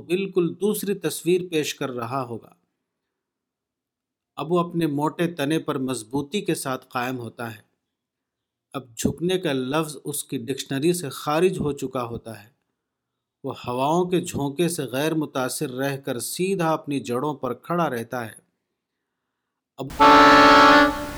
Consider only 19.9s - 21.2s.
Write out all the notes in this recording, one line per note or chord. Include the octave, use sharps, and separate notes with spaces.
C#4 D4 A4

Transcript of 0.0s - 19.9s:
بالکل دوسری تصویر پیش کر رہا ہوگا۔ اب وہ اپنے موٹے تنے پر مضبوطی کے ساتھ قائم ہوتا ہے۔ اب جھکنے کا لفظ اس کی ڈکشنری سے خارج ہو چکا ہوتا ہے۔ وہ ہواؤں کے جھونکے سے غیر متاثر رہ کر سیدھا اپنی جڑوں پر کھڑا رہتا ہے۔ اب